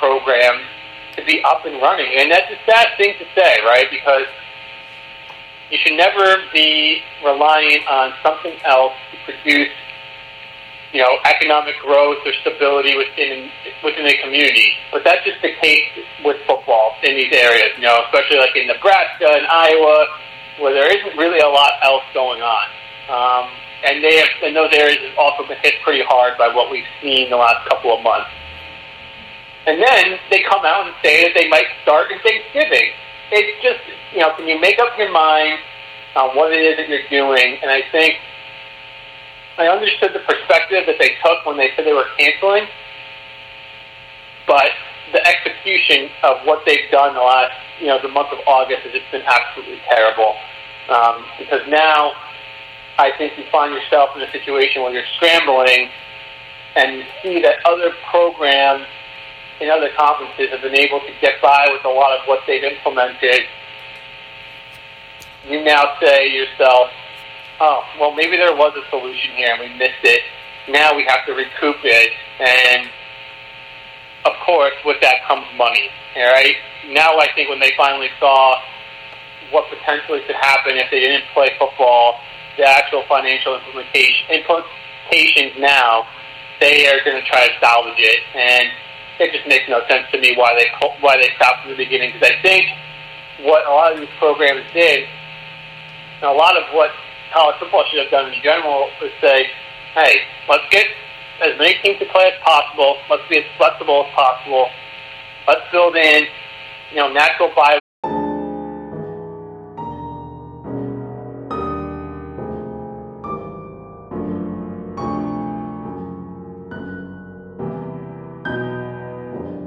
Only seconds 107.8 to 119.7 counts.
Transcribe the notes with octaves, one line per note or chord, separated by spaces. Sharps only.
D2 D3 F3 G#3 C4 A5
G#2 E3 G#3
E1 D#2 D3 A#5
C2 B2 G#3 C#4
D#2 D3 G3 D#6
D2 C3 F3 G#3 C4
G#1 G#2 E3 G3 C4 D6
G1 F#2 D3 F3 A3
D2 C3 F3 A3 D4 C#6
F#2 C#3 F3
G1 F#2 C#3 F#6
E2 C3 E3 G3 A#3
E2 B2 F#3 B3 D#4 G6
F#1 F2 D3 G3 C4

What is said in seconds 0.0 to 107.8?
programs to be up and running. And that's a sad thing to say, right? Because you should never be relying on something else to produce, you know, economic growth or stability within within a community. But that's just the case with football in these areas, you know, especially like in Nebraska and Iowa, where there isn't really a lot else going on. Um, and they have, and those areas have also been hit pretty hard by what we've seen the last couple of months. And then they come out and say that they might start in Thanksgiving. It's just, you know, can you make up your mind on what it is that you're doing? And I think I understood the perspective that they took when they said they were canceling, but the execution of what they've done the last, you know, the month of August has just been absolutely terrible. Um, because now I think you find yourself in a situation where you're scrambling and you see that other programs in other conferences have been able to get by with a lot of what they've implemented you now say to yourself, oh, well, maybe there was a solution here and we missed it. Now we have to recoup it. And of course, with that comes money. All right. Now I think when they finally saw what potentially could happen if they didn't play football, the actual financial implementation implications now, they are going to try to salvage it, and it just makes no sense to me why they why they stopped in the beginning. Because I think what a lot of these programs did, and a lot of what college football should have done in general, was say, "Hey, let's get as many teams to play as possible. Let's be as flexible as possible. Let's build in, you know, natural bye